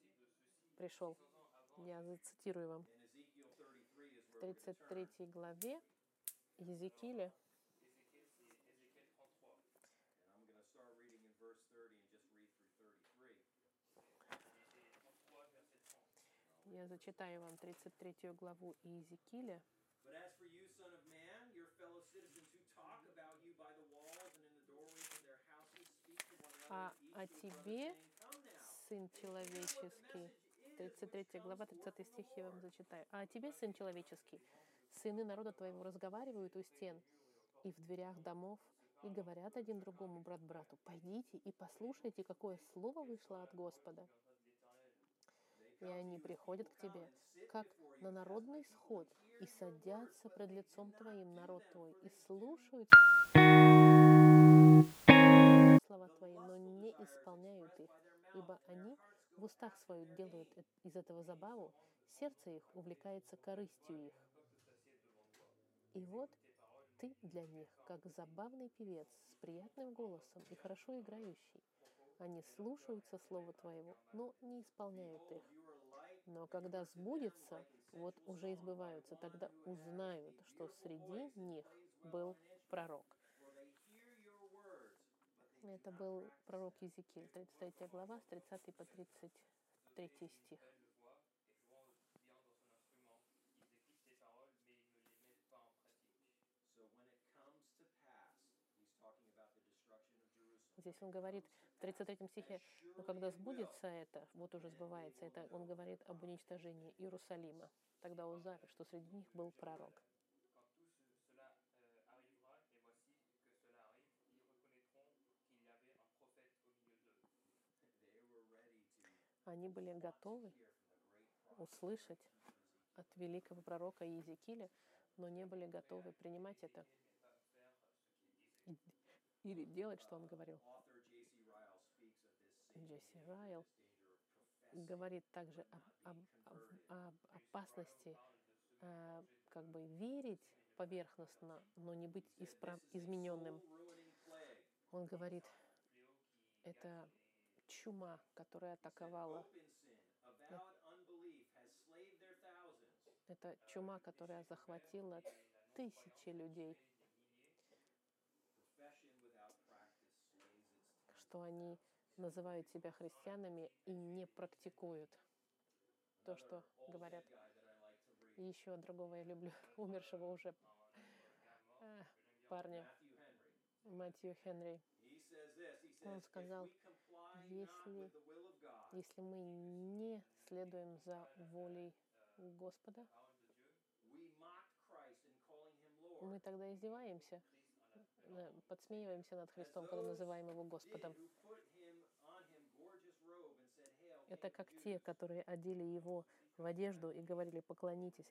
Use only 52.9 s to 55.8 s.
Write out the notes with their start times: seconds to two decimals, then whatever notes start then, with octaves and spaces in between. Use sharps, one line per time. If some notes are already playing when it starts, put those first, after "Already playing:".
52.93 F6
53.35 D#3 F#4
55.09 D#3 C4 C#5 G#5 A#5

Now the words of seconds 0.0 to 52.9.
пришел. Я зацитирую вам. In Ezekiel 33 is В where we're gonna turn. 33 главе Иезекииля, And I'm going to start reading in verse 30 and just read through 33. Я зачитаю вам 33 главу Иезекииля. But as for you, son of man, your fellow citizens who talk about you by the walls and in the doorways of their houses speak to one А another, о his brother, тебе, сын человеческий, 33 глава, 30 стих я вам зачитаю. А о тебе, сын человеческий, сыны народа твоего разговаривают у стен и в дверях домов, и говорят один другому, брат брату, пойдите и послушайте, какое слово вышло от Господа. И они приходят к тебе, как на народный сход, и садятся пред лицом твоим, народ твой, и слушают